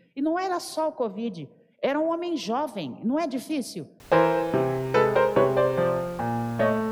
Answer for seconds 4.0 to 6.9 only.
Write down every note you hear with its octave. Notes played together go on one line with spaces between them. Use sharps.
E3 A#4 C5
C3
G#3 A4 B4
A#4 C5
C3 B4 C#5
C5 D5
F3
A#2
A3 C#5 D#5